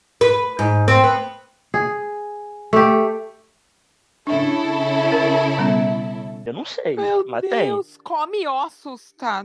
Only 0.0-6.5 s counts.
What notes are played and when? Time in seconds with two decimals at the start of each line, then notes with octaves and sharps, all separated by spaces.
0.21 B4
0.59 G#2
0.88 C4
1.04 B3
1.74 G#4
2.73 A3 G4
4.27 C#3 D4 E4 A4
5.12 A#4
5.58 B2 G3 B3